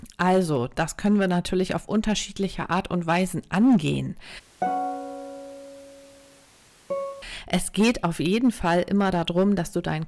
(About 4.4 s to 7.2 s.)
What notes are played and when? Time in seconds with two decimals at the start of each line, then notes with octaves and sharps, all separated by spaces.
4.62 C#4 B4 F#5
6.90 C#5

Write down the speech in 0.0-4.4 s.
Also, das können wir natürlich auf unterschiedliche Art und Weisen angehen.